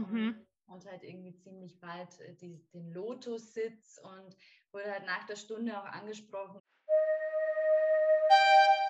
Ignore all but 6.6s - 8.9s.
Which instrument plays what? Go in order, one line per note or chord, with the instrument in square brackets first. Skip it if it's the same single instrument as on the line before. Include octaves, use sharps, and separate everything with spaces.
[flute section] D#5
[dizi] G5